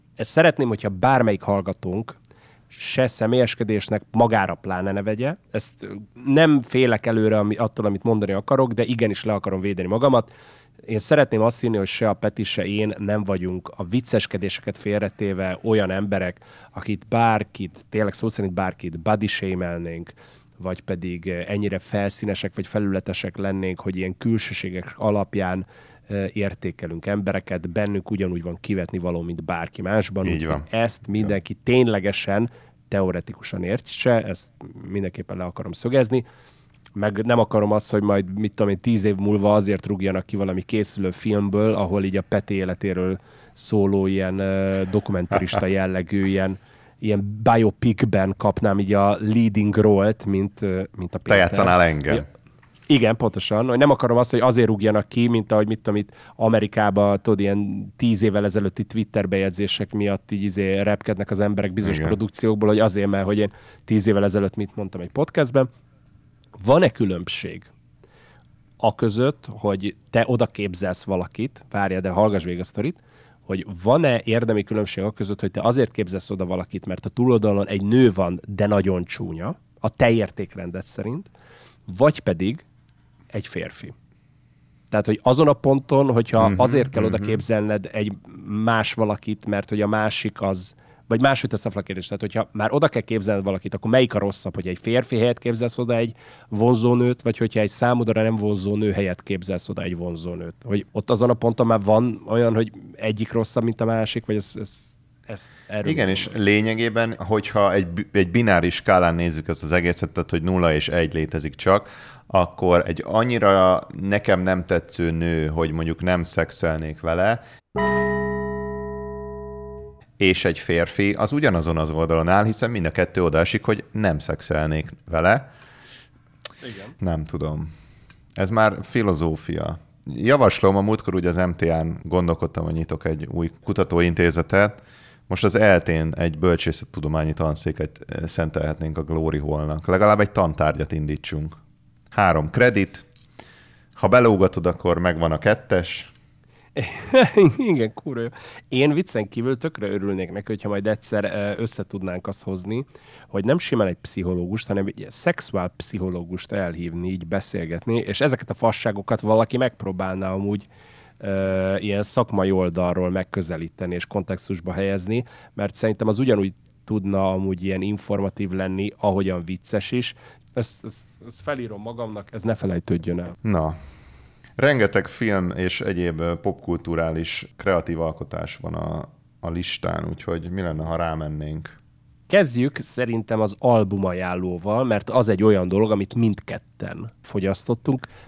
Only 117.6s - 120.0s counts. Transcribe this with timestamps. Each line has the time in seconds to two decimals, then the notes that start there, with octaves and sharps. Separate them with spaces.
117.75 C2 G#4 E5 B5 A#6